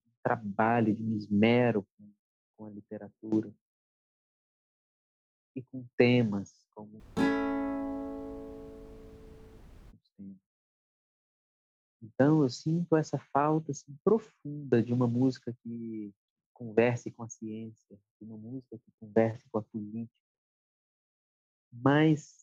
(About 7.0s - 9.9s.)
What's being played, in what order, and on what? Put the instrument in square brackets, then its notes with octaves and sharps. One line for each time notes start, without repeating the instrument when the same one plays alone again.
[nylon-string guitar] A3 C#4 E4